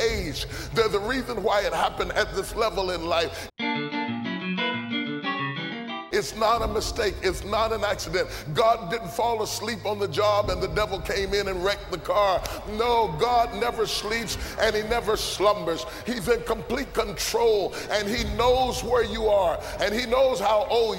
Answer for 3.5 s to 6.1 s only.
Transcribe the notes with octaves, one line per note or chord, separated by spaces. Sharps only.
A#3 D4
D3
A#3 D4
A#2
F#3 C#4 E4
F#3
A#3 E4 B4
A#2
A#3 D4
D3
G3 C#4 G4 C#5
C#3
E3 G3 C#4
A#3
E4 G4